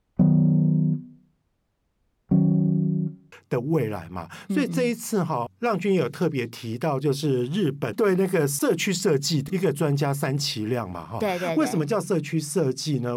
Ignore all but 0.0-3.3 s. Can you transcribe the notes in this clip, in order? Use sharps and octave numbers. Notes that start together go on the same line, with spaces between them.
D#3 F#3 B3
D#3 F#3 C#4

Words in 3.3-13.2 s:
的未来嘛，所以这一次哈，浪君有特别提到，就是日本对那个社区设计一个专家三崎亮嘛哈，对对，为什么叫社区设计呢？